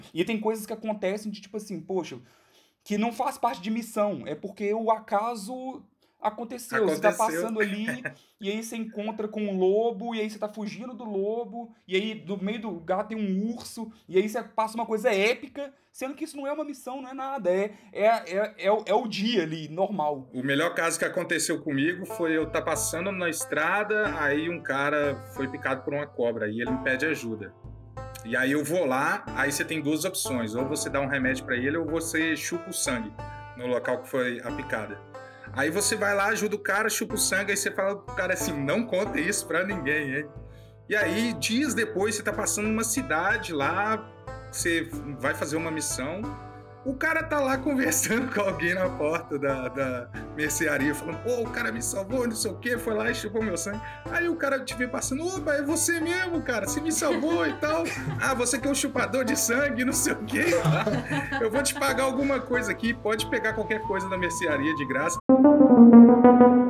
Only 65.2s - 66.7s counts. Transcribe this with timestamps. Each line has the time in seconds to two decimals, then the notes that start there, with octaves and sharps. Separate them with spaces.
65.29 C4
65.44 D4
65.60 C4
65.70 B3
65.77 A#3
65.93 A#3
66.09 B3
66.24 B3
66.41 B3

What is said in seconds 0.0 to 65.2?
E tem coisas que acontecem de tipo assim, poxa, que não faz parte de missão, é porque o acaso aconteceu. aconteceu. Você tá passando ali, e aí você encontra com um lobo, e aí você tá fugindo do lobo, e aí do meio do gato tem um urso, e aí você passa uma coisa épica, sendo que isso não é uma missão, não é nada. É, é, é, é, é o dia ali, normal. O melhor caso que aconteceu comigo foi eu estar tá passando na estrada, aí um cara foi picado por uma cobra, e ele me pede ajuda. E aí eu vou lá, aí você tem duas opções, ou você dá um remédio para ele, ou você chupa o sangue no local que foi a picada. Aí você vai lá, ajuda o cara, chupa o sangue, aí você fala pro cara assim, não conta isso pra ninguém, hein? E aí, dias depois, você tá passando numa cidade lá, você vai fazer uma missão, o cara tá lá conversando com alguém na porta da, da mercearia, falando, pô, o cara me salvou, não sei o quê, foi lá e chupou meu sangue. Aí o cara te vê passando, opa, é você mesmo, cara, você me salvou e tal. Ah, você que é um chupador de sangue, não sei o quê. Eu vou te pagar alguma coisa aqui, pode pegar qualquer coisa da mercearia de graça